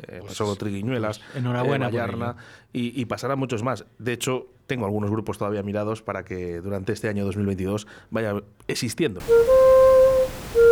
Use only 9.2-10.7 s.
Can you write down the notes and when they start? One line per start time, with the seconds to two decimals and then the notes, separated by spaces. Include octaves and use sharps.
9.29 A#4
9.47 C5
10.55 A#4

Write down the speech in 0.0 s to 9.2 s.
Eh, Pasó Triguiñuelas, enhorabuena eh, y, y pasarán muchos más. De hecho, tengo algunos grupos todavía mirados para que durante este año 2022 vaya existiendo